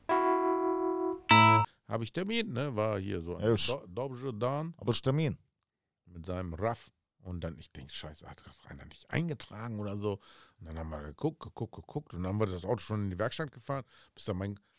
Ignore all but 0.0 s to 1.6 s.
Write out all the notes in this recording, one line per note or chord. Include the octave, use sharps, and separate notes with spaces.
E4 F#4
A2 E4 A#5